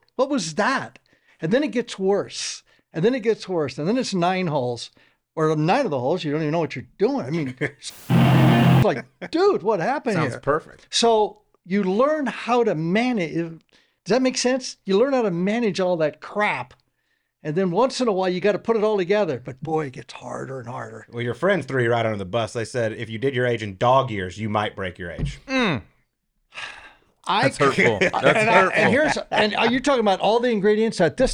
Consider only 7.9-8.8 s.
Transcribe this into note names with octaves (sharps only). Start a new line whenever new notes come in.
C3 F3 A#3
F4
D#4
F4
C3 F3 A#3